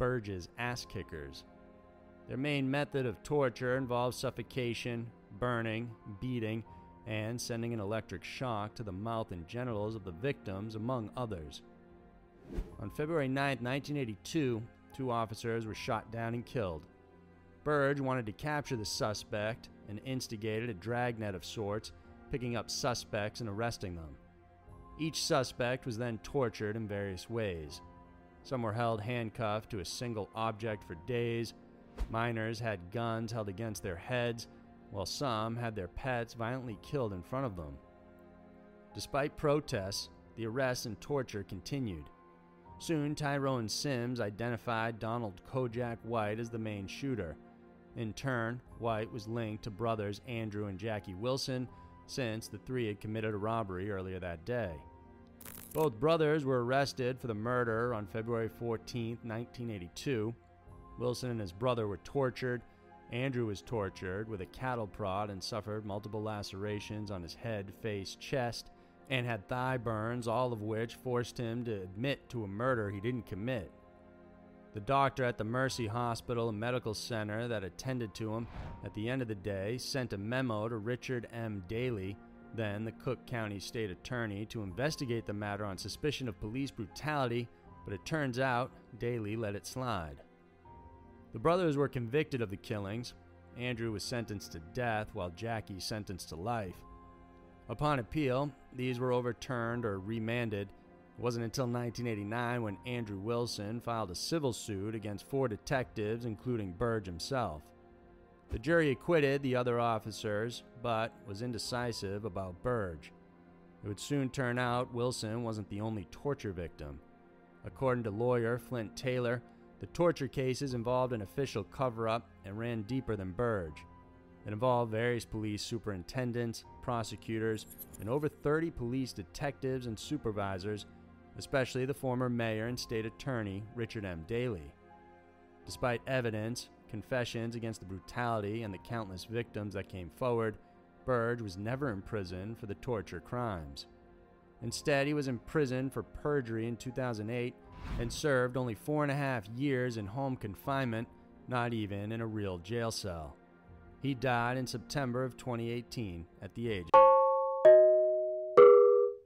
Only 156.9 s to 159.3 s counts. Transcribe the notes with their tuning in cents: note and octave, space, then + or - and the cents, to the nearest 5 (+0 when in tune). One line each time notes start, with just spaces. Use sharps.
C5 +40 A5 -5 C#6 +0
F#4 -5 D#5 +0
G#4 -40 B4 -35 D6 +0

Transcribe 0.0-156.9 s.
Burge's Ass Kickers. Their main method of torture involved suffocation, burning, beating, and sending an electric shock to the mouth and genitals of the victims, among others. On February 9, 1982, two officers were shot down and killed. Burge wanted to capture the suspect and instigated a dragnet of sorts, picking up suspects and arresting them. Each suspect was then tortured in various ways. Some were held handcuffed to a single object for days. Minors had guns held against their heads, while some had their pets violently killed in front of them. Despite protests, the arrests and torture continued. Soon, Tyrone Sims identified Donald Kojak White as the main shooter. In turn, White was linked to brothers Andrew and Jackie Wilson, since the three had committed a robbery earlier that day. Both brothers were arrested for the murder on February 14, 1982. Wilson and his brother were tortured Andrew was tortured with a cattle prod and suffered multiple lacerations on his head, face, chest, and had thigh burns, all of which forced him to admit to a murder he didn't commit. The doctor at the Mercy Hospital and Medical Center that attended to him at the end of the day sent a memo to Richard M. Daley, then the Cook County State Attorney, to investigate the matter on suspicion of police brutality, but it turns out Daley let it slide. The brothers were convicted of the killings. Andrew was sentenced to death, while Jackie sentenced to life. Upon appeal, these were overturned or remanded. It wasn't until 1989 when Andrew Wilson filed a civil suit against four detectives, including Burge himself. The jury acquitted the other officers, but was indecisive about Burge. It would soon turn out Wilson wasn't the only torture victim. According to lawyer Flint Taylor, The torture cases involved an official cover up and ran deeper than Burge. It involved various police superintendents, prosecutors, and over 30 police detectives and supervisors, especially the former mayor and state attorney, Richard M. Daley. Despite evidence, confessions against the brutality, and the countless victims that came forward, Burge was never imprisoned for the torture crimes. Instead, he was imprisoned for perjury in 2008 and served only four and a half years in home confinement, not even in a real jail cell. He died in September of 2018 at the age